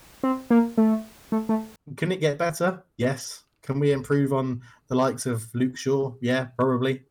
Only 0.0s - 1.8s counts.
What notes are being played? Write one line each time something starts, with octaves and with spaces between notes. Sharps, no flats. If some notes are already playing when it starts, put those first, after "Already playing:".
C4
A#3
A3
A3
A3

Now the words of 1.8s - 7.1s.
Can it get better? Yes. Can we improve on the likes of Luke Shaw? Yeah, probably.